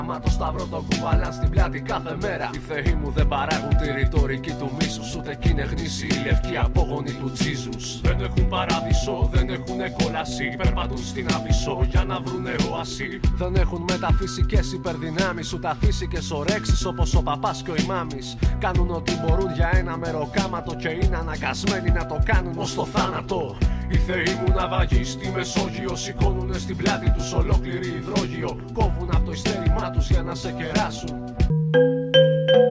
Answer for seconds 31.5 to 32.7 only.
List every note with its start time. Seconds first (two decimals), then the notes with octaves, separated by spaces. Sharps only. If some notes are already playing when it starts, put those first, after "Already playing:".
Already playing: D#3
31.74 C4 B4
32.14 D#3 C5
32.49 C5
32.54 A3 B4